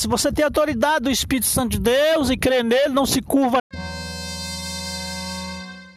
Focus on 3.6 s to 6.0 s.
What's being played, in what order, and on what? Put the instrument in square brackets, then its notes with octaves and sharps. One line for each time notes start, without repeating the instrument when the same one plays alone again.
[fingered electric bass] E2 E3 [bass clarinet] F#3 [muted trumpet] C5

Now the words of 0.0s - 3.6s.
Se você tem autoridade do Espírito Santo de Deus e crê nele, não se curva